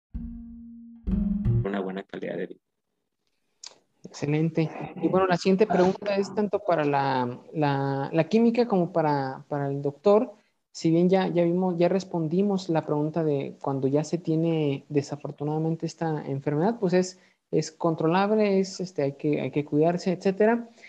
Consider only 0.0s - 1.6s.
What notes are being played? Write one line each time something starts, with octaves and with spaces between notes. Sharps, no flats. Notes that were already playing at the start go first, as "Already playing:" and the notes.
A#3
F#3 G#3
A#2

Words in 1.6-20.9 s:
una buena calidad de vida. Excelente. Y bueno, la siguiente pregunta es tanto para la, la, química como para, para, el doctor. Si bien ya, ya vimos, ya respondimos la pregunta de cuando ya se tiene desafortunadamente esta enfermedad, pues es, es controlable, es, este, hay, que, hay que cuidarse, etcétera.